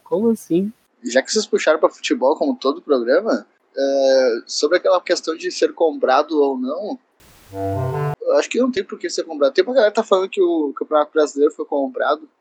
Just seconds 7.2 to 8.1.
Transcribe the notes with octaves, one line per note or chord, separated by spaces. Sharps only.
G2
C3
D3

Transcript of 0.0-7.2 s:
Como assim? Já que vocês puxaram para futebol como todo o programa, é, sobre aquela questão de ser comprado ou não,